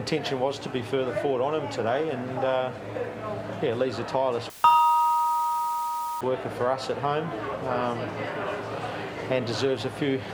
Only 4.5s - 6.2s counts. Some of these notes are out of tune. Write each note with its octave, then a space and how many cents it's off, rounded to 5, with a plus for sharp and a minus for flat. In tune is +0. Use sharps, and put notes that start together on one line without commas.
A#5 +30 D#6 +10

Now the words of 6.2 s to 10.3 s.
worker for us at home, um, and deserves a few